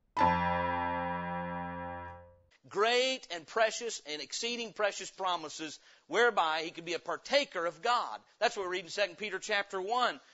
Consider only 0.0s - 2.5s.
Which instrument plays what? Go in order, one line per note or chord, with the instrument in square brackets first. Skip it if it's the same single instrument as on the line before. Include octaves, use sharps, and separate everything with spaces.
[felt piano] F2 A5 B5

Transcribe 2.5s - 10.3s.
great and precious and exceeding precious promises whereby he could be a partaker of God. That's what we read in 2 Peter chapter 1.